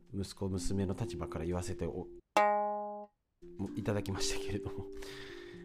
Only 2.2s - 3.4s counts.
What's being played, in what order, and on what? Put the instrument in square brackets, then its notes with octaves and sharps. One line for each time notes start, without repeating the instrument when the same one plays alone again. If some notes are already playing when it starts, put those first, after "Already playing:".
[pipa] G#3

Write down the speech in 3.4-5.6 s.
いただきましたけれども